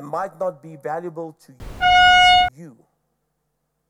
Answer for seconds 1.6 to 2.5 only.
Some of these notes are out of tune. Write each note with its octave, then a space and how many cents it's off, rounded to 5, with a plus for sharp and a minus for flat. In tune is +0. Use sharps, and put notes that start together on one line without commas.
F#5 -35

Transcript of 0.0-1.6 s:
might not be valuable to